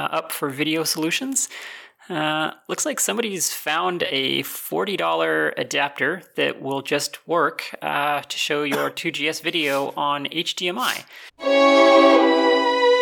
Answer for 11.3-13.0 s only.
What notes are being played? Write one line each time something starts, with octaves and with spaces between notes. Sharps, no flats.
C#4 E4 G4 C#5 C#6
B4 B5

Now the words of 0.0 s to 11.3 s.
up for video solutions. Uh, looks like somebody's found a $40 adapter that will just work uh, to show your 2GS video on HDMI.